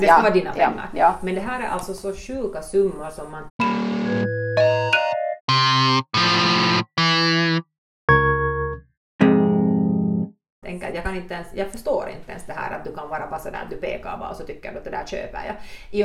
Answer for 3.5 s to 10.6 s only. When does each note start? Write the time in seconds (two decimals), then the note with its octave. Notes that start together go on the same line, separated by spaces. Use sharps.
3.60 G3 A#3 B5 E7
4.05 A2 B4 G#6
4.57 D#5 G#5 A#5
4.93 D5 D#5 F5 F#6 D#7 F7
5.49 C3
6.14 A2 F3
6.98 E3
8.09 C#2 A#4 C#6 G#6
9.21 F2 G#2 C3 G#3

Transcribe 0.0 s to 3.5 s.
det ska ja, vara dina ja, pengar. ja. Men det här är alltså så sjuka summor som man